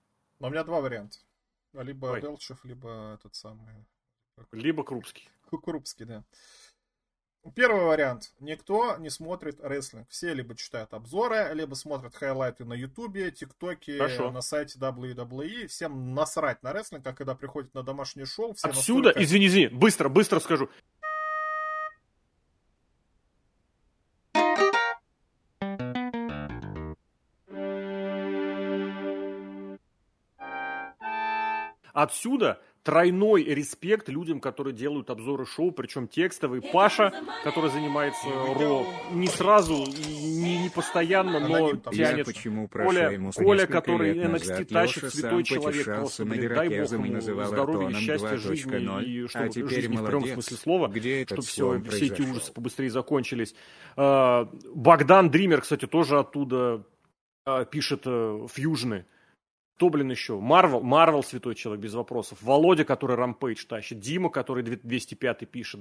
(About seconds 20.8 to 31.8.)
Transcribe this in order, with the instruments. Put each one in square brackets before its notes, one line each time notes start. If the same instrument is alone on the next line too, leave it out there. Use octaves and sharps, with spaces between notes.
[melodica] D#5
[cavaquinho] D#4 F4 D#5
G4 D#5 G5
A#4 C#5 F5 G5
[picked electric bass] G3
B2
B3
A#3
D2
A#1
G1
D#2
[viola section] G3 D4
[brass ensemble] C2 C#4 A#4 D#5 F5 G5
A3 E4 G#4 A4 G5 A5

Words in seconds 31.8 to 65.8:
Отсюда тройной респект людям, которые делают обзоры шоу, причем текстовые. Паша, который занимается Ро, не сразу, не, не постоянно, но тянет. Почему Коля, Коля который NXT тащит, святой человек, просто, блин, дай бог ему здоровья, счастья, жизни, и чтобы а жизнь в прямом смысле слова, Где чтобы все, все эти ужасы побыстрее закончились. А, Богдан Дример, кстати, тоже оттуда а, пишет э, фьюжны. Кто, блин, еще? Марвел, Марвел святой человек, без вопросов. Володя, который Рампейдж тащит. Дима, который 205 пишет.